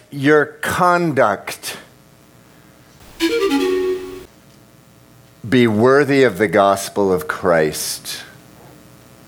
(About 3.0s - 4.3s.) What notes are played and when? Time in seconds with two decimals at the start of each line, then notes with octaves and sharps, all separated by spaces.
3.21 E4
3.30 A#4
3.40 G4
3.50 C#4
3.59 F#4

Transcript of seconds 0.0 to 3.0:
your conduct